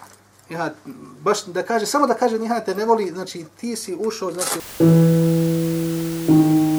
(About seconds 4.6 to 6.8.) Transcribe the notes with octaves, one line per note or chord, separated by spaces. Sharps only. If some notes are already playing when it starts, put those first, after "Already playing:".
E3
D#3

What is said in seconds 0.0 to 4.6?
ja, baš da kaže, samo da kaže njiha te ne voli, znači ti si ušao znači,